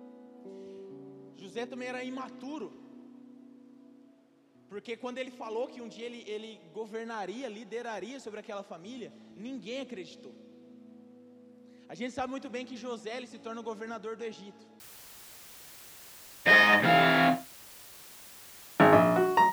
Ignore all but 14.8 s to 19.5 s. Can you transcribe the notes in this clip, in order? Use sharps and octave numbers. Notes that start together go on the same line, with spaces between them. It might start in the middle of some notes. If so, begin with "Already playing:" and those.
F2 G#2 D#5
C3 E3 F5
G#1
A#1
F#4
A#5